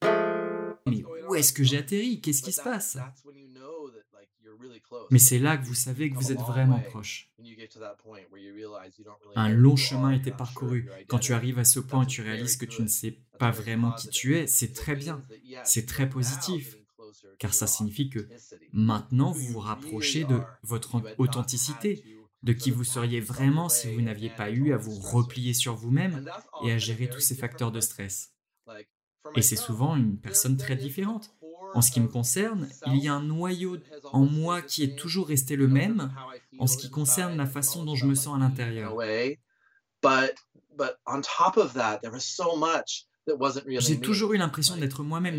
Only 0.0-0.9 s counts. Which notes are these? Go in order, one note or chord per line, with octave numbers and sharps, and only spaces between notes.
F3 G#3 A3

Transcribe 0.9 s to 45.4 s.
mais où est-ce que j'ai atterri? Qu'est-ce qui se passe? Mais c'est là que vous savez que vous êtes vraiment proche. Un long chemin a été parcouru. Quand tu arrives à ce point et tu réalises que tu ne sais pas vraiment qui tu es, c'est très bien. C'est très positif. Car ça signifie que maintenant vous vous rapprochez de votre authenticité, de qui vous seriez vraiment si vous n'aviez pas eu à vous replier sur vous-même et à gérer tous ces facteurs de stress. Et c'est souvent une personne très différente. En ce qui me concerne, il y a un noyau en moi qui est toujours resté le même en ce qui concerne la façon dont je me sens à l'intérieur. J'ai toujours eu l'impression d'être moi-même